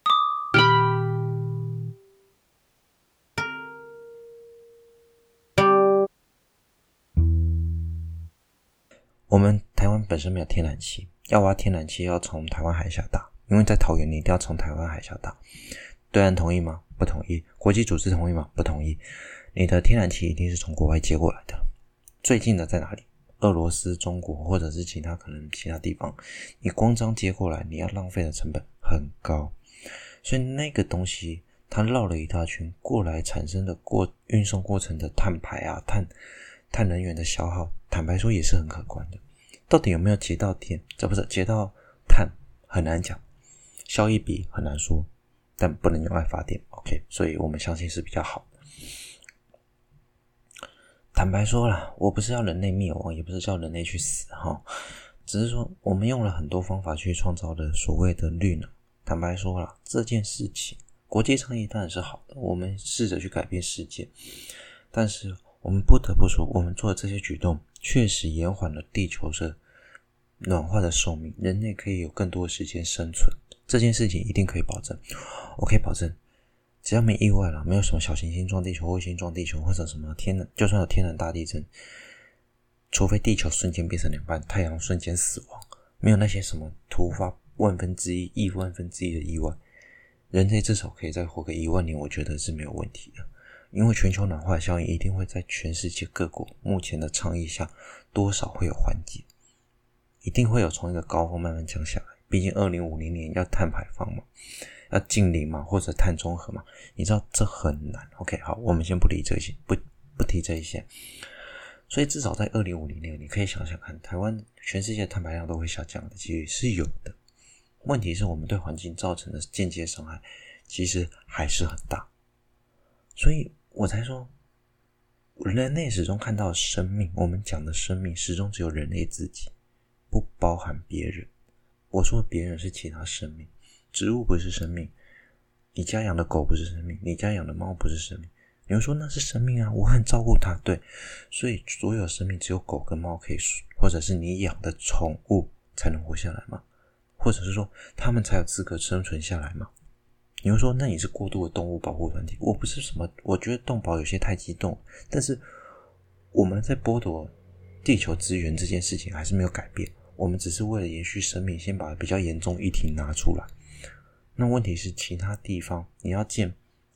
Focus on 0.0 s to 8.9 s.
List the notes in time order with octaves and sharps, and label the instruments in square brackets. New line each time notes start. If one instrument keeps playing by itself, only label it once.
[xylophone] D6 D#6
[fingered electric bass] A#2 D#3 [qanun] G4 G5 B5 [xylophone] F6
[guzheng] A#4
G3
[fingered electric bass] E2 E3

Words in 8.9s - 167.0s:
我们台湾本身没有天然气，要挖天然气要从台湾海峡打，因为在桃园你一定要从台湾海峡打。对岸同意吗？不同意。国际组织同意吗？不同意。你的天然气一定是从国外接过来的。最近的在哪里？俄罗斯、中国，或者是其他可能其他地方。你光张接过来，你要浪费的成本很高。所以那个东西它绕了一大圈过来，产生的过运送过程的碳排啊、碳碳能源的消耗，坦白说也是很可观的。到底有没有接到电？这不是接到碳很难讲，效益比很难说。但不能用爱发电，OK，所以我们相信是比较好的。坦白说了，我不是要人类灭亡，也不是叫人类去死哈，只是说我们用了很多方法去创造的所谓的绿能。坦白说了，这件事情国际倡议当然是好的，我们试着去改变世界，但是我们不得不说，我们做的这些举动确实延缓了地球的暖化的寿命，人类可以有更多的时间生存。这件事情一定可以保证，我可以保证，只要没意外了，没有什么小行星撞地球、卫星撞地球，或者什么天，就算有天然大地震，除非地球瞬间变成两半，太阳瞬间死亡，没有那些什么突发万分之一、亿万分之一的意外，人类至少可以再活个一万年，我觉得是没有问题的。因为全球暖化效应一定会在全世界各国目前的倡议下，多少会有缓解，一定会有从一个高峰慢慢降下来。毕竟，二零五零年要碳排放嘛，要净零嘛，或者碳中和嘛，你知道这很难。OK，好，我们先不理这些，不 不提这一些。所以，至少在二零五零年，你可以想想看，台湾全世界碳排量都会下降的几率是有的。问题是我们对环境造成的间接伤害，其实还是很大。所以我才说，人类始终看到生命，我们讲的生命始终只有人类自己，不包含别人。我说别人是其他生命，植物不是生命，你家养的狗不是生命，你家养的猫不是生命。你会说那是生命啊，我很照顾它，对，所以所有生命只有狗跟猫可以，或者是你养的宠物才能活下来吗？或者是说他们才有资格生存下来吗？你会说那你是过度的动物保护团体，我不是什么，我觉得动保有些太激动，但是我们在剥夺地球资源这件事情还是没有改变。我们只是为了延续生命，先把比较严重议题拿出来。那问题是，其他地方你要建